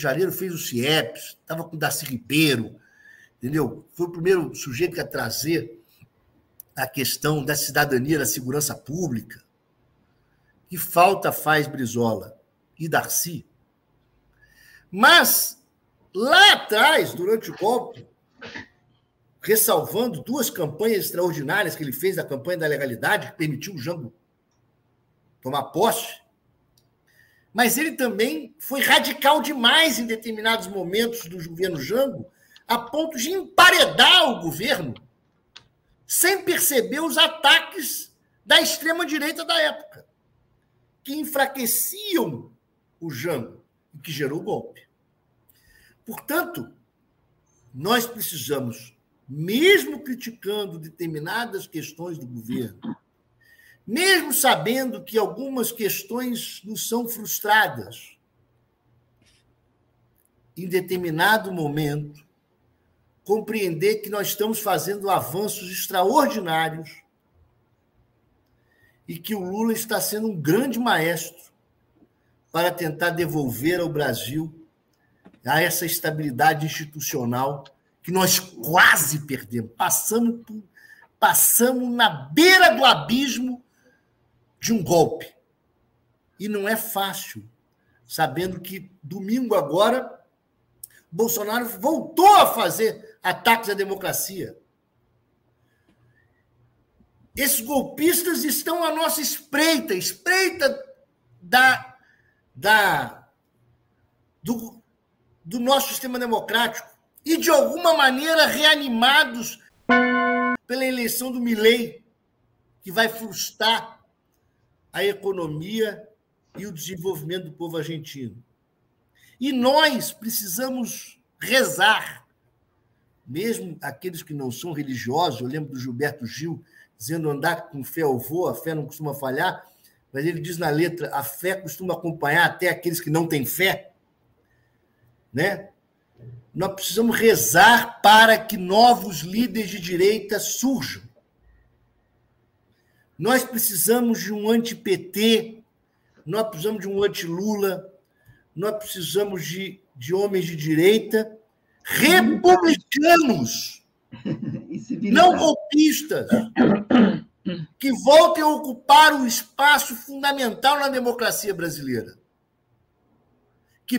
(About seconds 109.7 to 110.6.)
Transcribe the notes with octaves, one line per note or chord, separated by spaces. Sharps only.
B3 F5 C6 F#6 A6 C#7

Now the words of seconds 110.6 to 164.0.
pela eleição do Milei, que vai frustrar a economia e o desenvolvimento do povo argentino. E nós precisamos rezar, mesmo aqueles que não são religiosos, eu lembro do Gilberto Gil dizendo andar com fé eu vou, a fé não costuma falhar, mas ele diz na letra: a fé costuma acompanhar até aqueles que não têm fé. Né? Nós precisamos rezar para que novos líderes de direita surjam. Nós precisamos de um anti-PT, nós precisamos de um anti-Lula, nós precisamos de, de homens de direita republicanos, não golpistas, que voltem a ocupar um espaço fundamental na democracia brasileira. Que